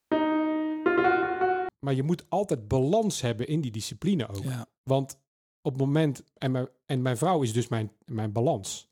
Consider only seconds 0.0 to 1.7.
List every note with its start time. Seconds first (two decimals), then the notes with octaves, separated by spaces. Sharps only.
0.12 D#4
0.86 F4
0.98 F4
1.04 F#4
1.23 F#4
1.41 F#4